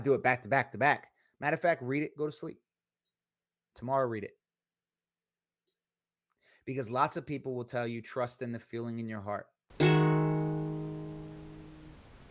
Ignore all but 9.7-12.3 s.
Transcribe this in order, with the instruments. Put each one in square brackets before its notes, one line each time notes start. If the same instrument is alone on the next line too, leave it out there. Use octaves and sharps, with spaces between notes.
[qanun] D#3 G#3 F#4 E5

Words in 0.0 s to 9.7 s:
to do it back to back to back. Matter of fact, read it, go to sleep. Tomorrow, read it. Because lots of people will tell you, trust in the feeling in your heart.